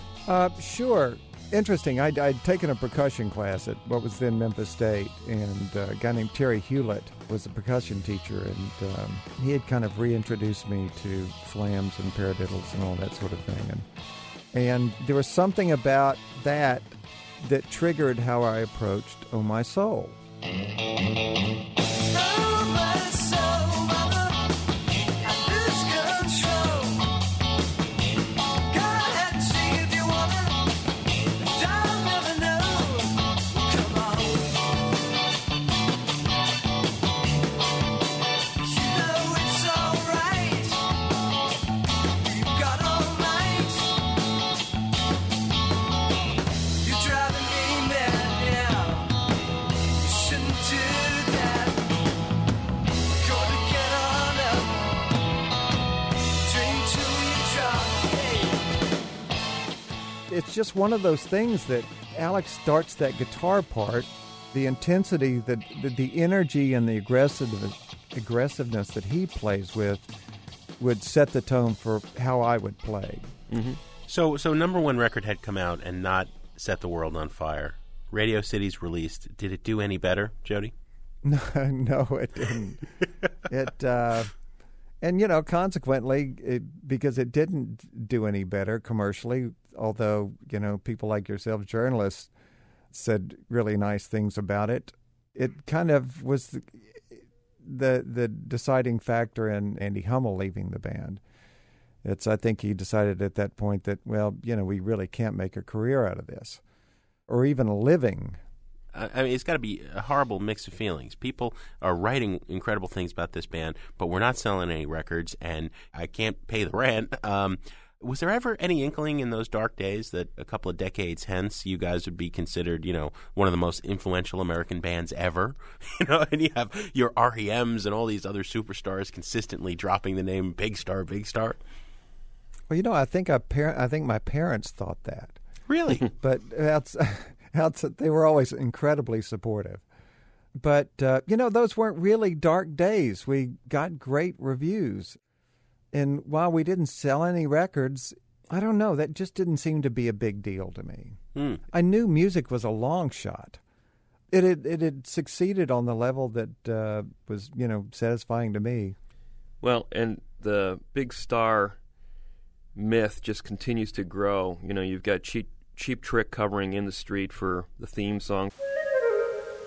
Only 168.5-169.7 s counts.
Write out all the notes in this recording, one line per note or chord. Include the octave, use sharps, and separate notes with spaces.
C#5
D#5
C#5
C5
A#4
G#4